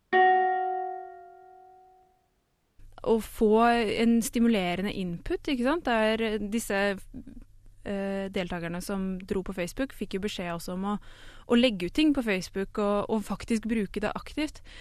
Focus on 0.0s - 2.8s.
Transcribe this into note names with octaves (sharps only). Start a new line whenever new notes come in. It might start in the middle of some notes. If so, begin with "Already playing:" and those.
F#4 F5